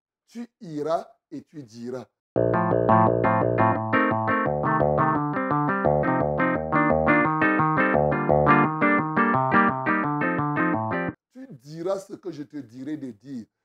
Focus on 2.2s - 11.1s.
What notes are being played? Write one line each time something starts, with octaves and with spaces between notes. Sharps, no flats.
A#1
A2 F3
A#1
A2 F3
A#1
A2 F3 C4 F4
A#1
A2 F3 C4 F4
A2
A3 C4 D#4 A#4
A2
A3 C4 D#4 A#4
D2
C3 D#3 A3
D2
C3 D#3 A3
D3
G3 C4
D3
G3 C4
D2
C3 F3 C4 D#4
D2
C3 F3 C4 D#4
D#2
D#3 A#3 D4 F4
D#2
D#3 A#3 D4 F4
D#3
G3 C4 D#4 A4
D#3
G3 C4 D#4 A4
D2
D3 G3 A#3 F4
D2
D3 G3 A#3 F4
D#3
G3 A#3 D4 A4
D#3
G3 A#3 D4 A4
C3
G3 A#3 D#4 G4
C3
G3 A#3 D#4 G4
D3
F3 C4 D#4 A4
D3
F3 C4 D#4 A4
A2
F3 C4 G4 D5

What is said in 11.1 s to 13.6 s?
Tu diras ce que je te dirai de dire.